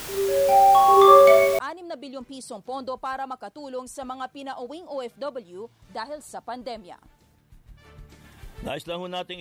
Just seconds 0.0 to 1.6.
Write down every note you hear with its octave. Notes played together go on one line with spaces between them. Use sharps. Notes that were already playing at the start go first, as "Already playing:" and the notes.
G4
C#5
E5 G5
G5
C#6
G4
D6
C#5
E5 C#7